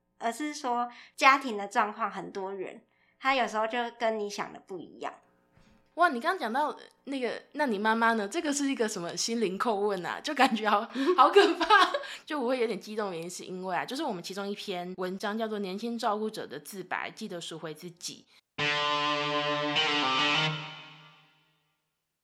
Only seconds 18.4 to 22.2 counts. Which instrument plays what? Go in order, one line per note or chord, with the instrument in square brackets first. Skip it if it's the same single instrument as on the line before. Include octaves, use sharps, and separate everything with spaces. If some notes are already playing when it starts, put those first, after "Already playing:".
[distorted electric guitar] D3
D#3
D3
C3
D3
D#3